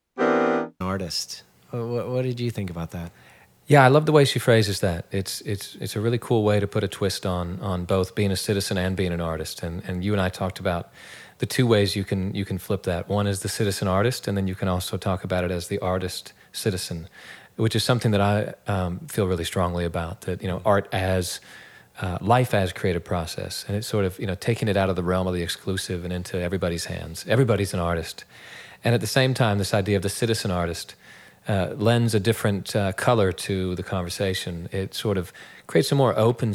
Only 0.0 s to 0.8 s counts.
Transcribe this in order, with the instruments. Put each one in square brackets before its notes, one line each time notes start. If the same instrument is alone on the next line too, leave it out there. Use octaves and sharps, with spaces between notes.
[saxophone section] E3 B3 C4 D4 G4 A#4